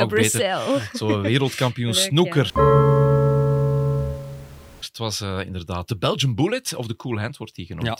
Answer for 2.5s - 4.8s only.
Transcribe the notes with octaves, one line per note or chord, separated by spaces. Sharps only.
D2 C#3 A4 C#5 C6